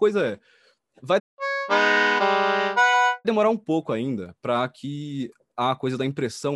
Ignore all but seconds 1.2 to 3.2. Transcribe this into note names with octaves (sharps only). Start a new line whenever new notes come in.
C#5
G#3 B3 D#4
G3 G#3
B4 F#5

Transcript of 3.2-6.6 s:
demorar um pouco ainda para que a coisa da impressão